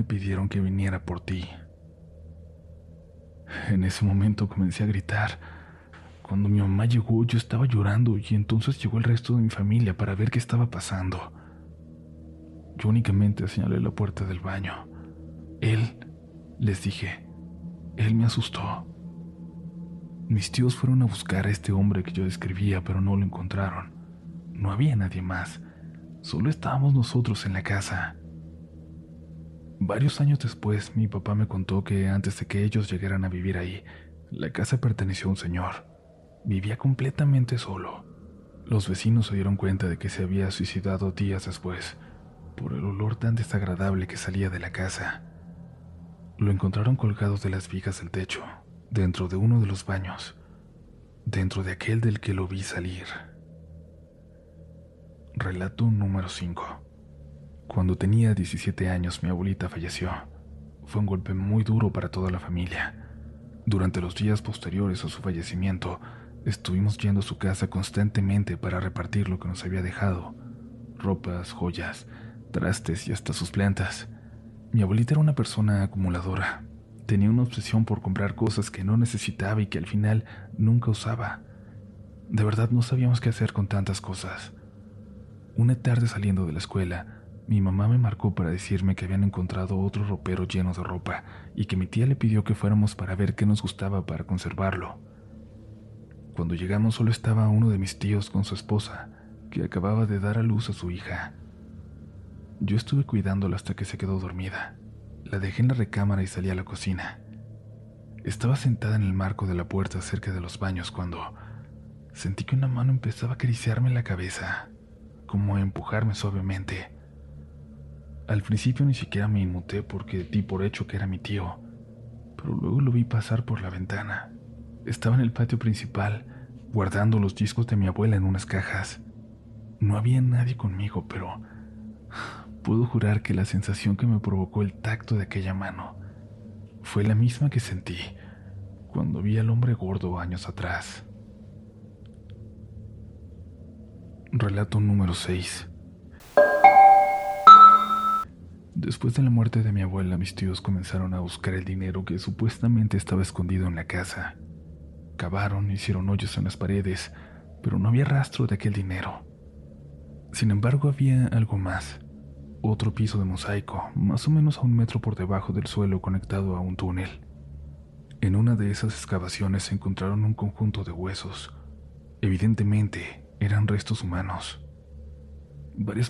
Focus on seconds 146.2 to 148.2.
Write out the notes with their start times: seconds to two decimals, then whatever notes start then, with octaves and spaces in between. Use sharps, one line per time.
146.37 D5
146.64 G5
147.47 E6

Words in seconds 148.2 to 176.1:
Después de la muerte de mi abuela, mis tíos comenzaron a buscar el dinero que supuestamente estaba escondido en la casa. Cavaron, hicieron hoyos en las paredes, pero no había rastro de aquel dinero. Sin embargo, había algo más otro piso de mosaico, más o menos a un metro por debajo del suelo conectado a un túnel. En una de esas excavaciones se encontraron un conjunto de huesos. Evidentemente, eran restos humanos. Varias